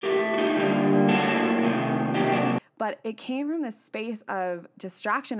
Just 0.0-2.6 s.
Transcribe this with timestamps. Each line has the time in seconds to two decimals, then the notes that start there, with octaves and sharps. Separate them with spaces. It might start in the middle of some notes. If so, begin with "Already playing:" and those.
0.03 A2 A3 G4 A#4
0.33 F#4
0.38 D#4 G4
0.56 D3 G3 A#3
1.08 A2 F#3 A#3 F#4 A4
1.62 C3 D#3 A3
2.14 C3 F#3 A#3 D#4 G4
2.32 D4 F#4